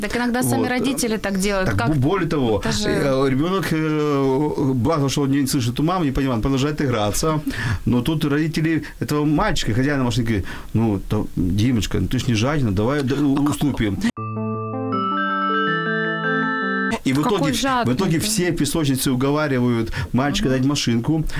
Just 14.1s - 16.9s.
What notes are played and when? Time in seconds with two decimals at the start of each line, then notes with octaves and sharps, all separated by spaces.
14.17 A2 D6
14.36 A3
14.54 A2
14.73 C4
14.92 G3 E6
15.04 E6
15.11 D4
15.17 G6
15.29 G3 E6
15.42 E6
15.49 A4
15.54 G6
15.67 E3 A6
15.86 A3 G6
16.05 E3 A6
16.24 C4 G6
16.42 A4 A6
16.62 G3